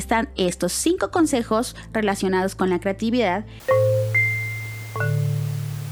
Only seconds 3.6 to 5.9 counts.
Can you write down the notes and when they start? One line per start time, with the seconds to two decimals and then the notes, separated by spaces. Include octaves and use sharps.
3.68 A2 C5 A#6
4.15 C7
4.96 A2 D3